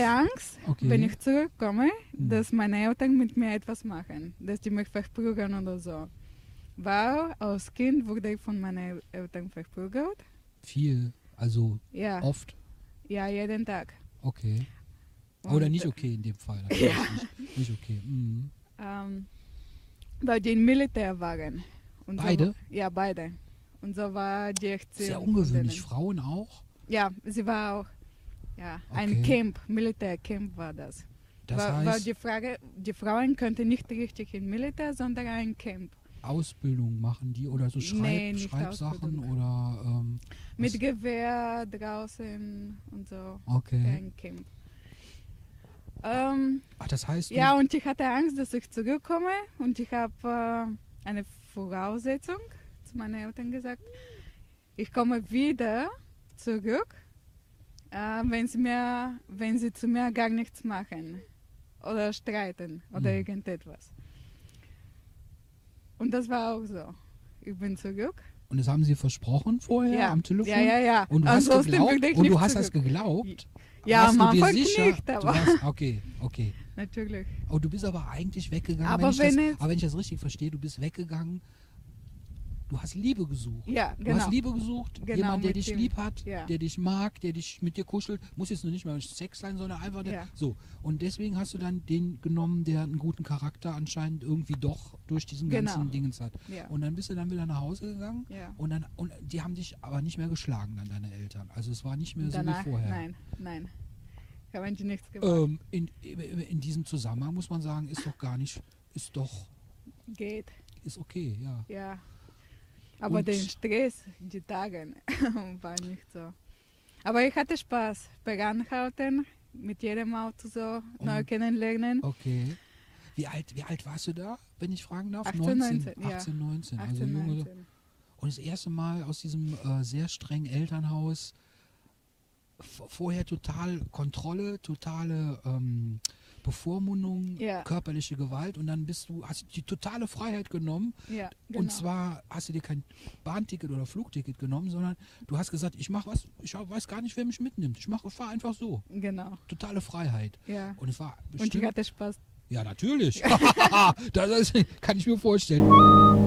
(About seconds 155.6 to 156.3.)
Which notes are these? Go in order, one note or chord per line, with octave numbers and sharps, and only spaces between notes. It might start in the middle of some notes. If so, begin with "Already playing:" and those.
Already playing: G#2 D#3 G3 C#4
C#6
D#6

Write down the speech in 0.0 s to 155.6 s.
Angst, Okay. wenn ich zurückkomme, Hm. dass meine Eltern mit mir etwas machen, dass die mich verprügeln oder so. Weil als Kind wurde ich von meinen Eltern verprügelt. Viel, also Ja, oft. ja jeden Tag. Okay. Oder Und, nicht okay in dem Fall. natürlich Nicht, nicht okay. Mhm. Ähm, weil die im Militär waren. Und Beide? So, ja, beide. Und so war die Erziehung. Sehr ungewöhnlich. Frauen auch? Ja, sie war auch. Ja, ein Okay. Camp, Militärcamp war das. Das weil, weil heißt, die, Frage, die Frauen könnten nicht richtig in Militär, sondern ein Camp. Ausbildung machen die oder so Schreib, Nee, Schreibsachen oder. Ähm, Mit Gewehr draußen und so. Okay. Camp. Ähm, Ach, das heißt, ja, und ich hatte Angst, dass ich zurückkomme und ich habe äh, eine Voraussetzung zu meinen Eltern gesagt. Ich komme wieder zurück, äh, wenn, sie mir, wenn sie zu mir gar nichts machen oder streiten oder Mhm. irgendetwas. Und das war auch so. Ich bin zurück. und das haben sie versprochen vorher ja. am Telefon? ja, ja, ja. Und du hast Ansonsten geglaubt, und du hast das geglaubt? Ja, am Anfang nicht, aber warst, okay, okay. natürlich. Oh, du bist aber eigentlich weggegangen. Aber wenn ich das, aber wenn ich das richtig verstehe, du bist weggegangen. Du hast Liebe gesucht. Ja, Du genau. hast Liebe gesucht. Genau, Jemand, der dich dem- lieb hat, ja. der dich mag, der dich mit dir kuschelt. Muss jetzt nur nicht mal Sex sein, sondern einfach der, Ja. so. Und deswegen hast du dann den genommen, der einen guten Charakter anscheinend irgendwie doch durch diesen Genau. ganzen Dingens hat. Ja. Und dann bist du dann wieder nach Hause gegangen. Ja. Und dann und die haben dich aber nicht mehr geschlagen, dann deine Eltern. Also es war nicht mehr Danach, so wie vorher. nein, nein. Haben die nichts gemacht. Ähm, in, in diesem Zusammenhang muss man sagen, ist doch gar nicht, ist doch, Geht, ist okay, ja. ja. Aber Und- der Stress, die Tage, war nicht so. Aber ich hatte Spaß. Anhalten, mit jedem Auto so neu Und- kennenlernen. Okay. Wie alt, wie alt warst du da, wenn ich fragen darf? 18, 19, ja. 18, 19. also 18, junge, 19. Und das erste Mal aus diesem äh, sehr strengen Elternhaus vorher total Kontrolle, totale ähm, Bevormundung, Ja. körperliche Gewalt und dann bist du, hast du die totale Freiheit genommen Ja, genau. Und zwar hast du dir kein Bahnticket oder Flugticket genommen, sondern du hast gesagt, ich mache was, ich weiß gar nicht, wer mich mitnimmt. Ich mache, fahre einfach so. Genau, Totale Freiheit. ja. Und es war Und ich bestimmt. hatte Spaß. ja, natürlich. das ist, kann ich mir vorstellen.